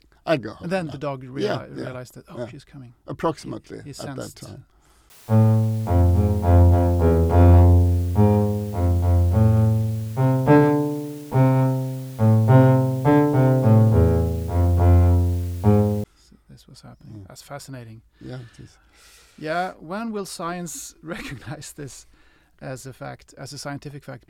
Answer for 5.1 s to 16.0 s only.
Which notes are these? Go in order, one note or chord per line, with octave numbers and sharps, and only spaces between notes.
A2
F2
G#2
F2
F2
E2
F2
G#2
F2
F2
A2
C3
D3
C3
A2
C3
D3
C3
A2
E2
F2
F2
G#2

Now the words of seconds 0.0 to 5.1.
I go home. And then now. the dog reali- Yeah, yeah, realized that oh, yeah. she's coming. approximately he- he at that time.